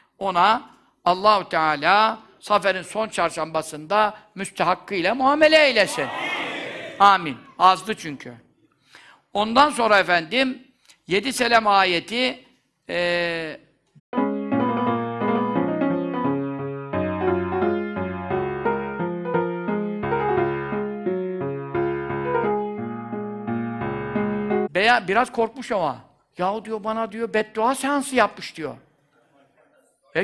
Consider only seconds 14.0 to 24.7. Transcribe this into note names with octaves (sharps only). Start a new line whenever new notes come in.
B3
G#3 C#4
A#2 C#4
B3
A#3
B3
A#2 A#3
G#3 B3
A#3
B3
F3 C#4
D#4
C#4
F3
B3
C#3 C#4
C#3
F#2 D#4
F#4
F#2 F4
F#4
G#3 F4
F#2
C#2 F#4
G#3 A#4
F3
B4
F3 A#4
G#3
C#2
A#4
G#4
F#4
C#2 F4
G#3
F#3
C#3
C#2 F4
C#2
B4
A#4
G#3 G#4
A#2
G#3
A#2
C#2
G#3
G#3 F#4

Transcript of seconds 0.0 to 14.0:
ona Allahu Teala Safer'in son çarşambasında müstehakkıyla muamele eylesin. Amin. Azdı çünkü. Ondan sonra efendim yedi selam ayeti e,